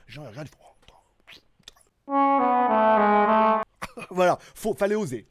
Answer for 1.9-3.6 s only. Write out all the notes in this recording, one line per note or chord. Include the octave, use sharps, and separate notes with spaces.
C#4
B3
A3
G#3
A3